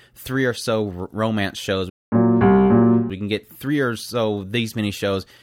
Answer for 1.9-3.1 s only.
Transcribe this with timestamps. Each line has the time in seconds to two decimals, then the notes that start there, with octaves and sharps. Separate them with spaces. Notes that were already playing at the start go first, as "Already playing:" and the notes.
2.12 A#2 F#3
2.41 C2
2.70 A#2 F#3